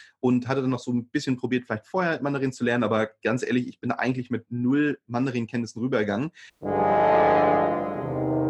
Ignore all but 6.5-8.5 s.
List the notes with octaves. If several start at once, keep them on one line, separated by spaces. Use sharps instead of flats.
A1 G2 D3 F3 G#3
E2 C3 D#3